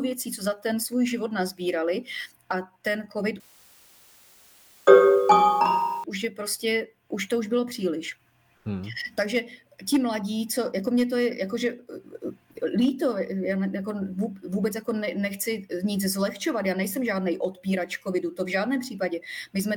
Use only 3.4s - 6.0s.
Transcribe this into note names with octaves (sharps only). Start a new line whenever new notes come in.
G4 B4 C#5 D#6
G#5 C#6 D#6
A#5 B5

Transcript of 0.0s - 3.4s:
věcí, co za ten svůj život nazbírali a ten covid